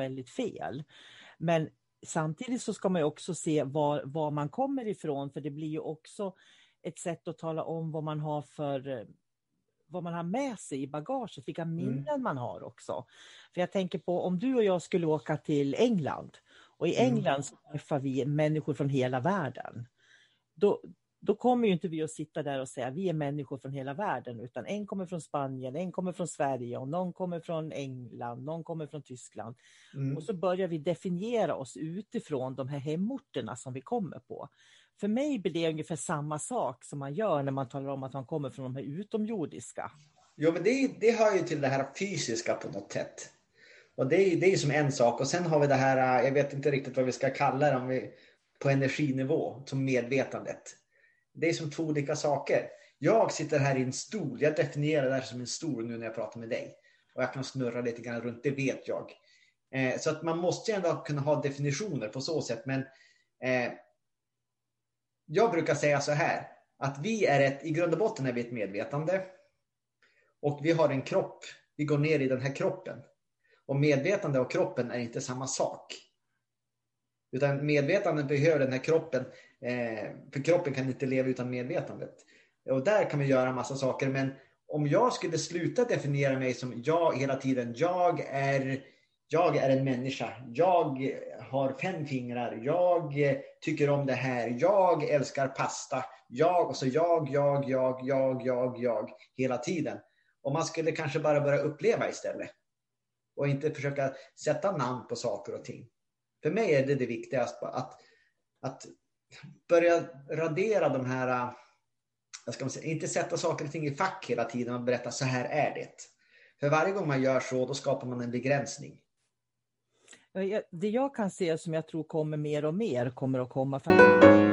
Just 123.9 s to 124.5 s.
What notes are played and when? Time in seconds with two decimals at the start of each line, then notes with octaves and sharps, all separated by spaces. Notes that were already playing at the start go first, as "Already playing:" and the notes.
Already playing: G#2 F#3 F#4
123.99 B4
124.21 G#2 G#3 C#5